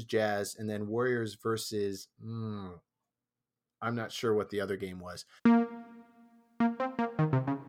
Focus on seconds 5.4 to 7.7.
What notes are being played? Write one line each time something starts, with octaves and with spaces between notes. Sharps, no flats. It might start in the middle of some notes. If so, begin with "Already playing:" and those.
A#3
A#3
C4
A#3
D#3
C3
C#3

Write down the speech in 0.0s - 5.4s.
Jazz, and then Warriors versus. mm, I'm not sure what the other game was.